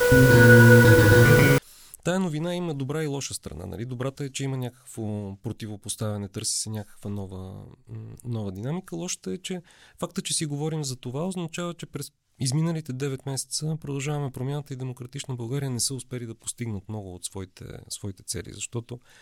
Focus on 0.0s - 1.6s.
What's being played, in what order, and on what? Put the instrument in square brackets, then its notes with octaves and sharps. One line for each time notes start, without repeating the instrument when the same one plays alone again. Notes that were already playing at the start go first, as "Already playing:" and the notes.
Already playing: [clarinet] B4
[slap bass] C3
A#2
A2
G#2
A#2
D3
C#3